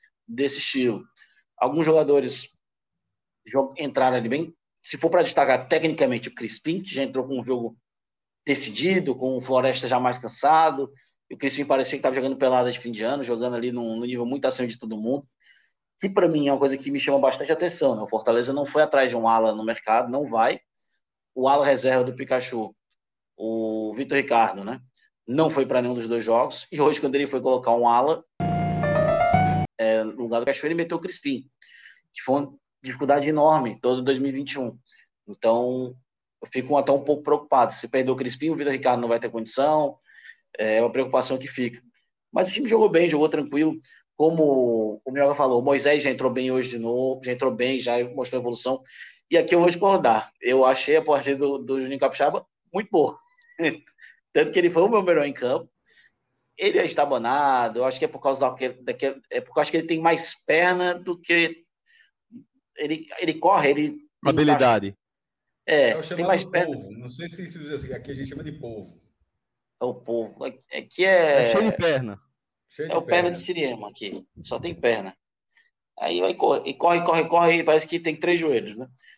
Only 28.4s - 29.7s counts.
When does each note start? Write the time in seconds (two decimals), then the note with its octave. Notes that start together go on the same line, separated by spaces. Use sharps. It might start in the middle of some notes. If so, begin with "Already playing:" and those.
Already playing: G2 D#3 F#3 F5
28.83 D5
28.95 D#5
29.08 E5
29.20 F5
29.33 G2 D#3 F#3 F#5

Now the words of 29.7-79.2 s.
é, no lugar do Pikachu, ele meteu o Crispim, que foi uma dificuldade enorme todo 2021. Então, eu fico até um pouco preocupado. Se perder o Crispim, o Vitor Ricardo não vai ter condição. É uma preocupação que fica. Mas o time jogou bem, jogou tranquilo. Como o Mioga falou, o Moisés já entrou bem hoje de novo, já entrou bem, já mostrou evolução. E aqui eu vou discordar. Eu achei a partida do, do Juninho Capixaba muito boa. Tanto que ele foi o meu melhor em campo. Ele é estabonado, eu acho que é por causa daquele, daquele, é porque eu acho que ele tem mais perna do que ele, ele corre, ele habilidade. É, é tem mais perna. Povo. Não sei se isso assim, aqui a gente chama de povo. É o povo. É que é. É cheio de perna. Cheio é o perna, perna de Siriema aqui. Só tem perna. Aí vai corre, e corre, corre, corre, e parece que tem três joelhos, né?